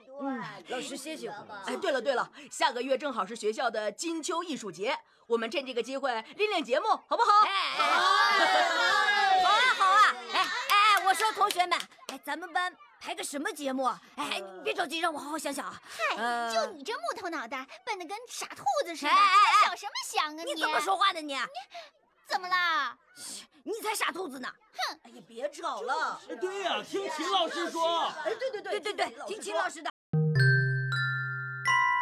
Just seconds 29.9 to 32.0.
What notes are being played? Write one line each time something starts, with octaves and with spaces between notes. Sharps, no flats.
D#3
C3 G6 A6
F6 A6
B5 C6 B6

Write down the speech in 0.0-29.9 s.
嗯，老师歇歇会哎，对了对了，下个月正好是学校的金秋艺术节，我们趁这个机会练练节目，好不好？哎，好啊好啊！哎哎哎，我说同学们，哎，咱们班。排个什么节目？哎，你别着急，让我好好想想啊。嗨，就你这木头脑袋，笨的跟傻兔子似的，还想什么想啊？你怎么说话的你？你怎么啦？你才傻兔子呢！哼！哎呀，别吵了。对呀，听秦老师说。哎，对对对对对对，听秦老师的。